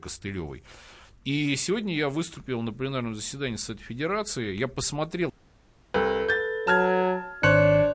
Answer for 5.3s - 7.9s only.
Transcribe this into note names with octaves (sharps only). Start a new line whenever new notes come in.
C2 A4 B4
G6 A6
F#3 A5 F6 G#6
G#1 D4 C5 C#5 F#6 C#7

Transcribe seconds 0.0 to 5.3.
Костылевой. И сегодня я выступил на пленарном заседании Совета Федерации. Я посмотрел,